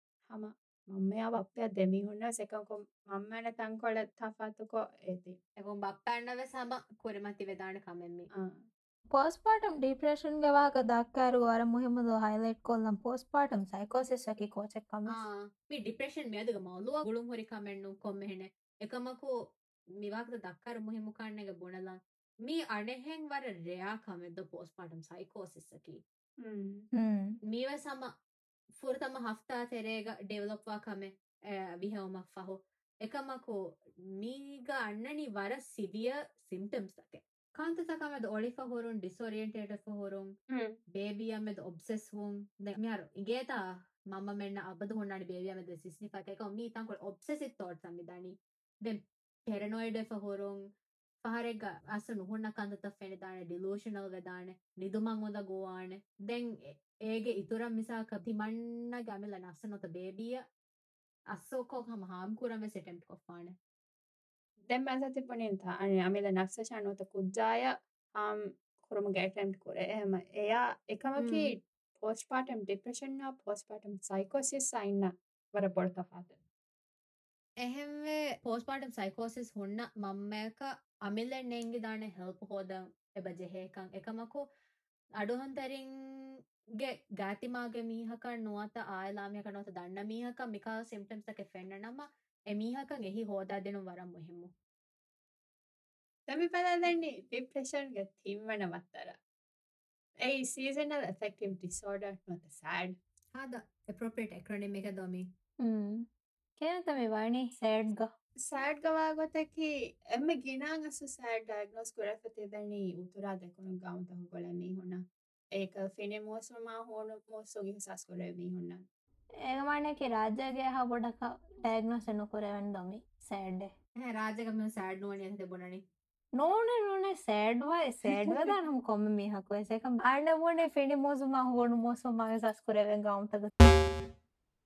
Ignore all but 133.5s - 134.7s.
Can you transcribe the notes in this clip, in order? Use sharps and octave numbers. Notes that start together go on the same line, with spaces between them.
D#2